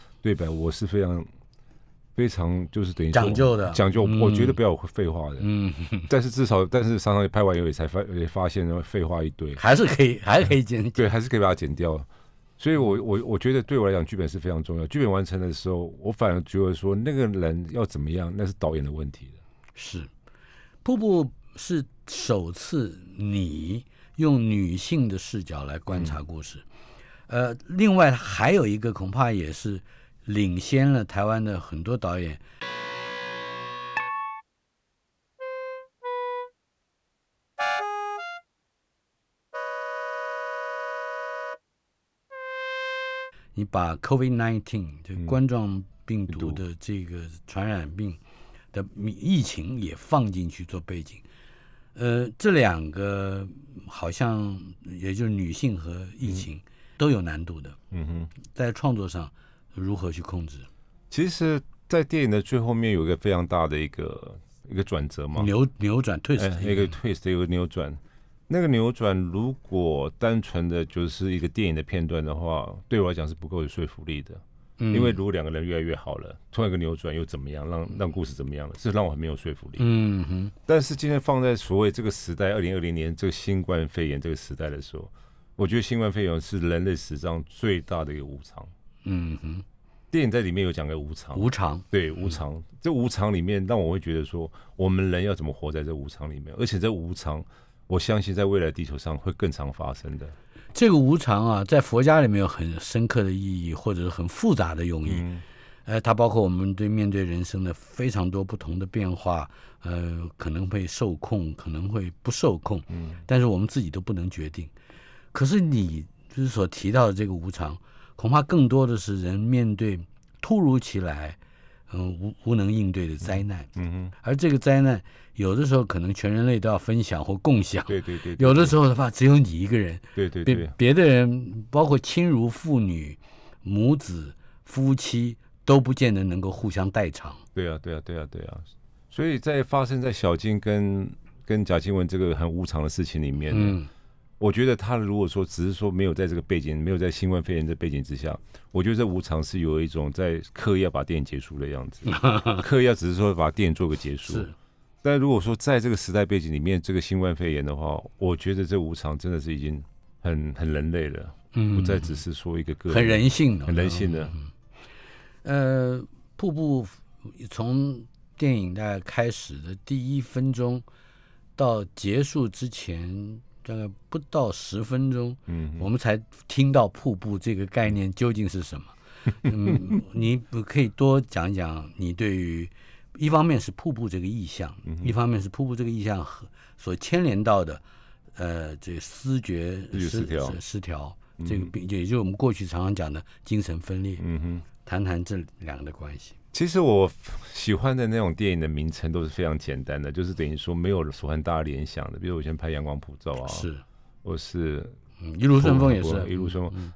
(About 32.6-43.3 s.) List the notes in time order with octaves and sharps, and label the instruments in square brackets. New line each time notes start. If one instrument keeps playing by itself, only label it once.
[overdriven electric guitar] B4 C#5
[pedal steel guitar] A5 C#6
[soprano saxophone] C5
B4
[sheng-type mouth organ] D5 F5 F#5 G#5
G#4
F5
[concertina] B4 C#5 D#5
[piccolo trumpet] C5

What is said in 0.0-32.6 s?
对白，我是非常。非常就是等于讲究的讲究，我觉得不要有废话的。嗯，但是至少，但是常常拍完以后也才发也发现，废话一堆，还是可以，还是可以剪，对，还是可以把它剪掉。所以，我我我觉得对我来讲，剧本是非常重要。剧本完成的时候，我反而觉得说，那个人要怎么样，那是导演的问题的。是，瀑布是首次你用女性的视角来观察故事。呃，另外还有一个，恐怕也是。领先了台湾的很多导演，